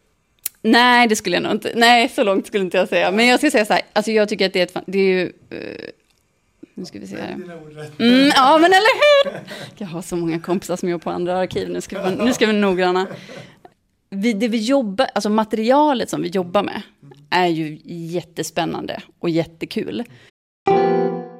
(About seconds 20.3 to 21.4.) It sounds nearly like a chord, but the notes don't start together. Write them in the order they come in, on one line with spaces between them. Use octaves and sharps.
G4 F3 A#3 B3